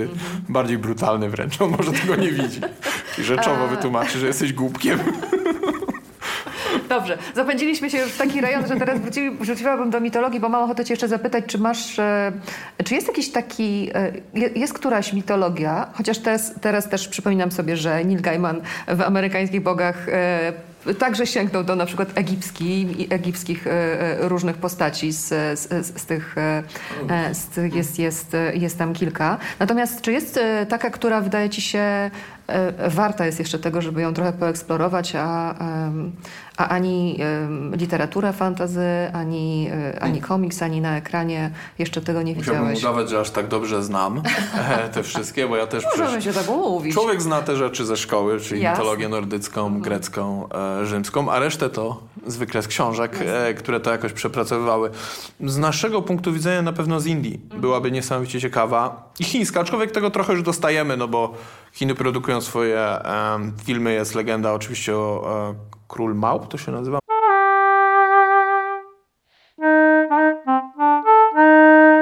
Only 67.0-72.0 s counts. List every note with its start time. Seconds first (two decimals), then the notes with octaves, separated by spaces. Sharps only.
67.09 A4
67.21 A4
67.29 G4
69.61 D#4
70.10 D4
70.19 D#4
70.47 C4
70.76 D4
71.05 A4
71.34 D#4